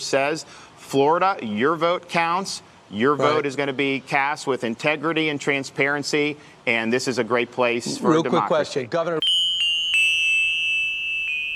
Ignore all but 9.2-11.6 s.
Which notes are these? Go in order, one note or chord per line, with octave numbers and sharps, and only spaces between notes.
G7
F#7
F7
E7
D#7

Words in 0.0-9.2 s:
says Florida, your vote counts. Your right. vote is going to be cast with integrity and transparency, and this is a great place for real quick question, Governor.